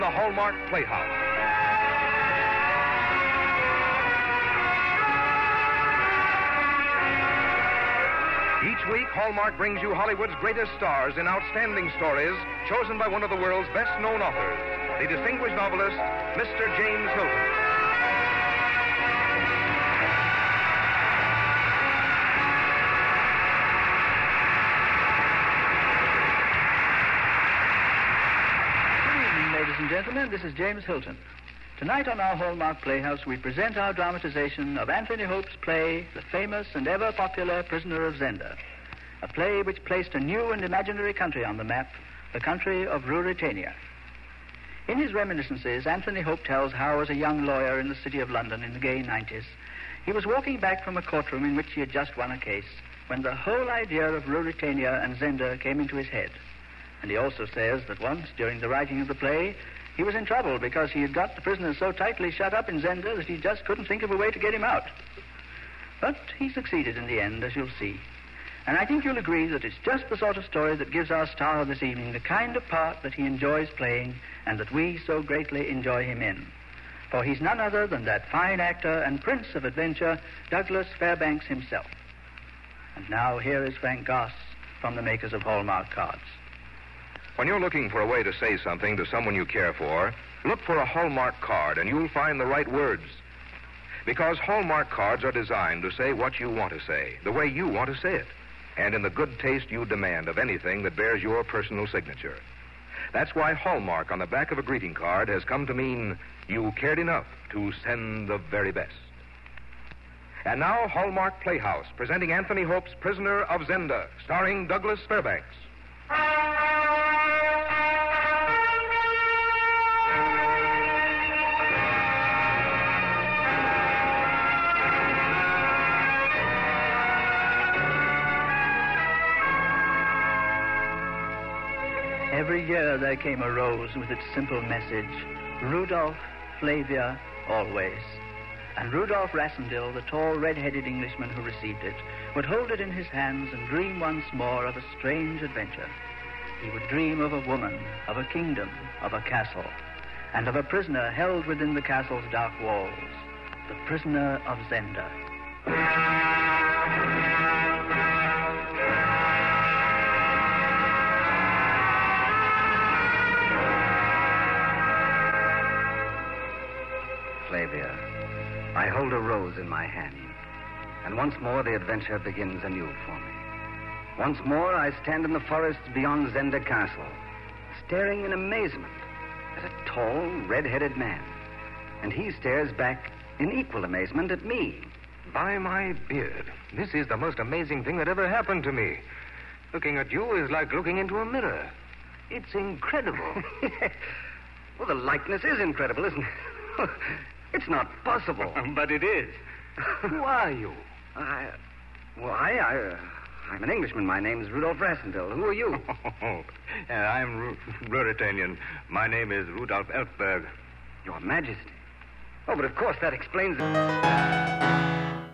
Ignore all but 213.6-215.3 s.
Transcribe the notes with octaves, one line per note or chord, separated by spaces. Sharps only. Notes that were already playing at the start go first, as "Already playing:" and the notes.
Already playing: G#2 D#3
D#5
B4
C#2 C#3 E3 G#5
F#5
F#5
F#5
E2 C#3 E3 F#5